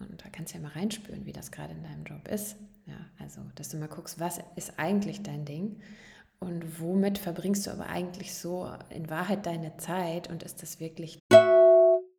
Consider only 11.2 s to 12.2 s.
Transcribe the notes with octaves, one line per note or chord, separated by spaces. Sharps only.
F#4 E5